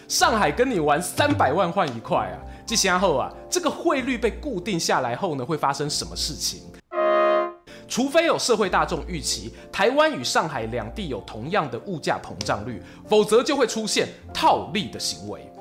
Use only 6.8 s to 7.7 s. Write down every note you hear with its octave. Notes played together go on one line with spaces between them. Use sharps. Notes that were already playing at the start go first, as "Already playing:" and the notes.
G#3 C4 F4 C#5 D#5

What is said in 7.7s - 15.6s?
除非有社会大众预期台湾与上海两地有同样的物价膨胀率，否则就会出现套利的行为。